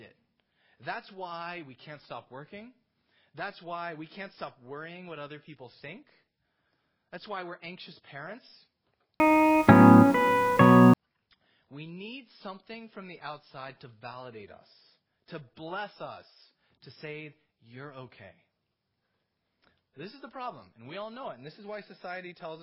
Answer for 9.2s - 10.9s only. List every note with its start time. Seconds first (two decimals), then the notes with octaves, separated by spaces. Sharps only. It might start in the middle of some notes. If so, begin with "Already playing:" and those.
Already playing: D#4
9.69 A2 F#3 B3 C#4
10.14 B4
10.59 B2 F#3 B3 C#5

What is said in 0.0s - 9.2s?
it. That's why we can't stop working. That's why we can't stop worrying what other people think. That's why we're anxious parents.